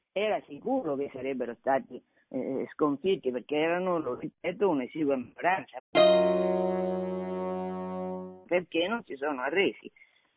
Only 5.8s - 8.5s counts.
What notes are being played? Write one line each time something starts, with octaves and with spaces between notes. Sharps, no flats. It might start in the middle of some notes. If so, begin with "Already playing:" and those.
F#2 F#3 F4 D#5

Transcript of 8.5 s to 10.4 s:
Perché non si sono arresi?